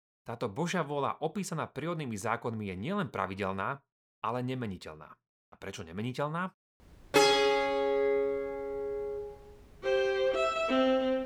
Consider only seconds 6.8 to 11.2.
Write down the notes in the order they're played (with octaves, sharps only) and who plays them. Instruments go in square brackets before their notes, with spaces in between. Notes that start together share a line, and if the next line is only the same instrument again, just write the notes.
[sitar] C#4 G#4
[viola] G4 C5
E5
C4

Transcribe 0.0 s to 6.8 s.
táto Božia vôľa opísaná prírodnými zákonmi je nielen pravidelná, ale nemeniteľná. A prečo nemeniteľná?